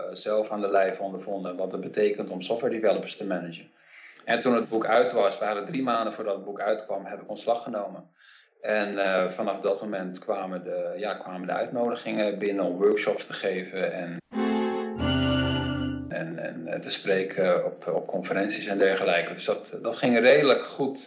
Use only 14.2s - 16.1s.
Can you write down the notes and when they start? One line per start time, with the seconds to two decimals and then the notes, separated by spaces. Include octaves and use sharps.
14.34 A3 C4 F#4 G#4 A4
14.99 E2 C3 D4 F6 F#6